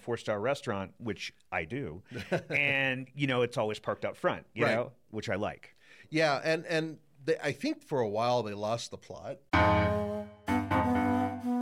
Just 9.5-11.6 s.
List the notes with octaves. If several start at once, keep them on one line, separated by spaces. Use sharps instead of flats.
F2 G#2 G#3
G2 B3
F2 G#2 C4
B3
G2
B3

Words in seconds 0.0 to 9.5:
four star restaurant, which I do, and you know, it's always parked out front, you Right. know, which I like. Yeah, and and they, I think for a while they lost the plot.